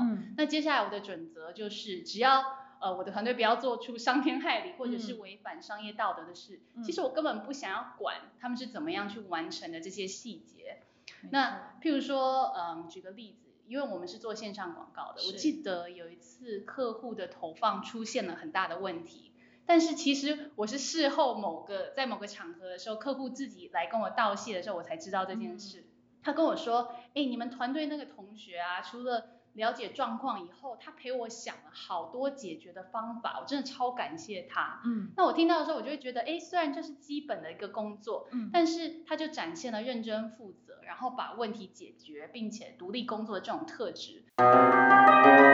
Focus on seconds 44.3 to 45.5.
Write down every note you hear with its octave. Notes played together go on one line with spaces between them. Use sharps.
B2
C3
G4
G4
D#5
C#3
B5